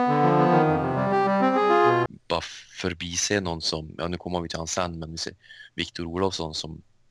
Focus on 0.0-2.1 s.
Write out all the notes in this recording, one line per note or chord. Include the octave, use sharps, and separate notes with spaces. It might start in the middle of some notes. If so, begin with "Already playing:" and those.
Already playing: B3
D3
F3
B3
D#3
F2
C3
G3
G4
G3
C4
G#4
F4
B2